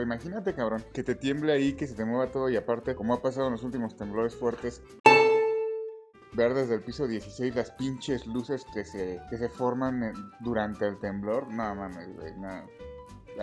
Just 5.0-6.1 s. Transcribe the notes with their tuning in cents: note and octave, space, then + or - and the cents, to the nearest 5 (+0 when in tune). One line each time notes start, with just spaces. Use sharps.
A4 +10 A5 +0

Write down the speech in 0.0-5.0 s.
Imagínate, cabrón, que te tiemble ahí, que se te mueva todo y aparte, como ha pasado en los últimos temblores fuertes,